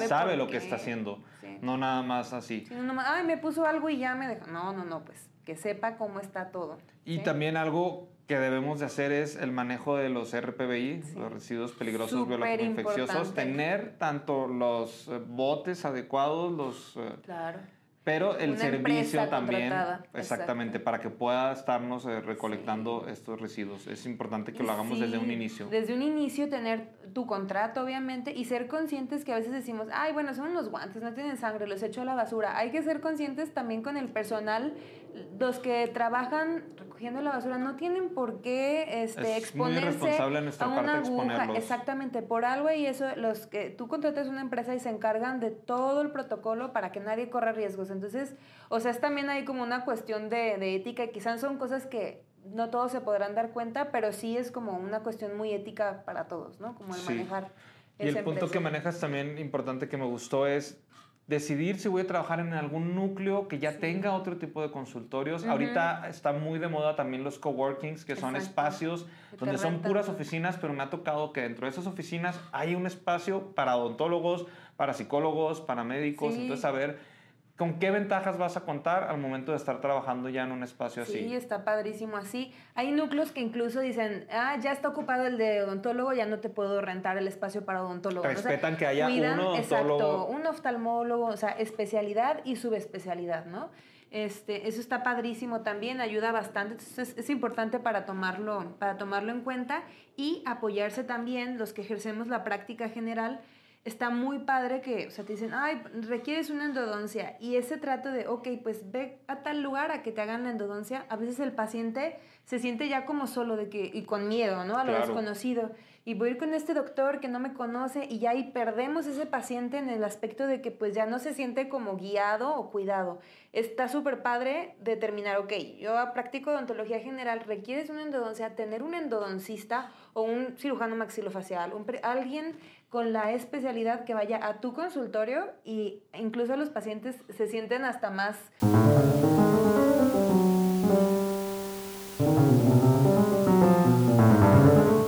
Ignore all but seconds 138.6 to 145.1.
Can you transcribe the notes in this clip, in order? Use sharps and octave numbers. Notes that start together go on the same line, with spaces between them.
G#2
A2
D3
C#3
D3
D#3
G#3
A3
G#3
C#4
D4
C4
G3
F#3
G#3
G3
D3
D#3
C#3
B2
A#2
C3
B2
C3
C#3
G3
G#3
G3
F#3
F3
B2
A#2
A2
G#2
G2
C#3
D3
G#3
A3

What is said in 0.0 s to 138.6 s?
sí sabe lo que está haciendo. No nada más así. no ay, me puso algo y ya me dejó. No, no, no, pues que sepa cómo está todo. Y también algo que debemos de hacer es el manejo de los RPBI, los residuos peligrosos biológicos infecciosos, tener tanto los botes adecuados, los... Eh, claro pero el servicio también, exactamente, para que pueda estarnos eh, recolectando estos residuos. Es importante que lo hagamos desde un inicio. Desde un inicio tener tu contrato, obviamente, y ser conscientes que a veces decimos, ay, bueno, son unos guantes, no tienen sangre, los echo a la basura. Hay que ser conscientes también con el personal, los que trabajan recogiendo la basura, no tienen por qué este, exponerse a una aguja. Exactamente, por algo y eso, los que tú contratas una empresa y se encargan de todo el protocolo para que nadie corra riesgos entonces, o sea, es también hay como una cuestión de, de ética y quizás son cosas que no todos se podrán dar cuenta, pero sí es como una cuestión muy ética para todos, ¿no? Como el manejar. Y el punto que manejas también importante que me gustó es decidir si voy a trabajar en algún núcleo que ya tenga otro tipo de consultorios. Ahorita está muy de moda también los coworkings, que son espacios donde son puras oficinas, pero me ha tocado que dentro de esas oficinas hay un espacio para odontólogos, para psicólogos, para médicos. Entonces, a ver ¿Con qué ventajas vas a contar al momento de estar trabajando ya en un espacio así? Sí, está padrísimo así. Hay núcleos que incluso dicen, ah, ya está ocupado el de odontólogo, ya no te puedo rentar el espacio para odontólogo. Respetan que haya un odontólogo. Exacto, un oftalmólogo, o sea, especialidad y subespecialidad, ¿no? Este, eso está padrísimo también, ayuda bastante, entonces es, es, importante para tomarlo, para tomarlo en cuenta y apoyarse también los que ejercemos la práctica general está muy padre que, o sea, te dicen, ay, requieres una endodoncia. Y ese trato de, ok, pues ve a tal lugar a que te hagan la endodoncia, a veces el paciente se siente ya como solo de que, y con miedo, ¿no? A lo desconocido. Y voy a ir con este doctor que no me conoce y ya ahí perdemos ese paciente en el aspecto de que pues ya no se siente como guiado o cuidado. Está súper padre determinar, ok, yo practico odontología general, requieres una endodoncia, tener un endodoncista o un cirujano maxilofacial, un, alguien con la especialidad que vaya a tu consultorio y incluso los pacientes se sienten hasta más